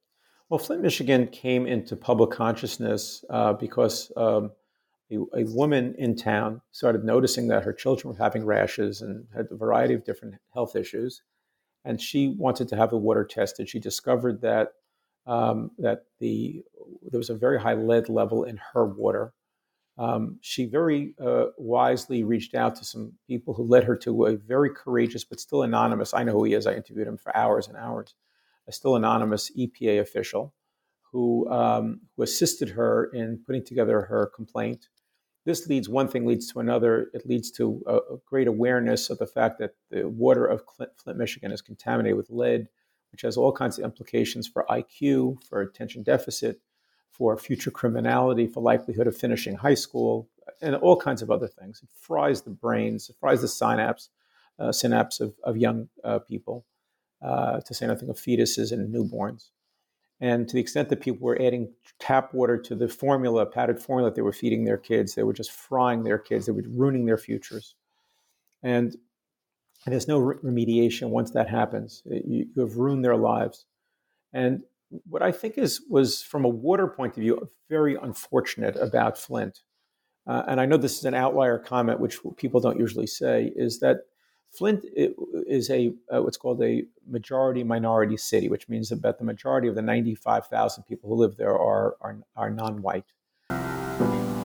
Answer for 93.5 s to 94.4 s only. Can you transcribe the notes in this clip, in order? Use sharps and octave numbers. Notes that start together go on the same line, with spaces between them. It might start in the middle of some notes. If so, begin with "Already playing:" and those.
Already playing: C2 C3 F3 C4
A#1 A#2 G3 B3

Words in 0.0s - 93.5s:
Well, Flint, Michigan came into public consciousness uh, because um, a, a, woman in town started noticing that her children were having rashes and had a variety of different health issues and she wanted to have the water tested. She discovered that um, that the there was a very high lead level in her water. Um, she very uh, wisely reached out to some people who led her to a very courageous but still anonymous. I know who he is. I interviewed him for hours and hours. A still anonymous EPA official who who assisted her in putting together her complaint this leads one thing leads to another. It leads to a, a great awareness of the fact that the water of Flint, Flint, Michigan is contaminated with lead, which has all kinds of implications for IQ, for attention deficit, for future criminality, for likelihood of finishing high school, and all kinds of other things. It fries the brains, it fries the synapse, uh, synapse of, of young uh, people, uh, to say nothing of fetuses and newborns. And to the extent that people were adding tap water to the formula, powdered formula that they were feeding their kids, they were just frying their kids, they were ruining their futures. And, and there's no re- remediation once that happens. You, you, have ruined their lives. And what I think is was from a water point of view very unfortunate about Flint. Uh, and I know this is an outlier comment, which people don't usually say, is that Flint is a uh, what's called a majority minority city, which means that the majority of the 95,000 people who live there are are, are non-white.